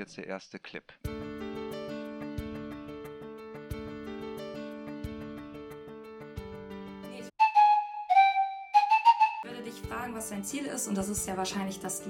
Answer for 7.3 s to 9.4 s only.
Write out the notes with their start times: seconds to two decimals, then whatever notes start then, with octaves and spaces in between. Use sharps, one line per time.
7.39 A5
7.55 G#5
8.09 F#5
8.14 G5
8.74 G#5
8.89 A5
9.04 A#5
9.19 A5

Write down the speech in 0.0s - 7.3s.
jetzt der erste Clip. Ich